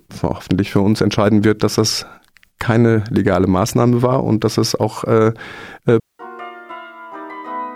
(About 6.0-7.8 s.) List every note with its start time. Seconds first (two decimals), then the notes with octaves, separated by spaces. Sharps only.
6.19 A#3 F4 F#4 A#4
6.39 D5 D#5 F5
6.69 E4 F5
7.12 G3 D#4 D5
7.30 B5 C6
7.44 A3 B3 D#5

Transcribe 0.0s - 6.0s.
hoffentlich für uns entscheiden wird, dass das keine legale Maßnahme war und dass es auch äh, äh,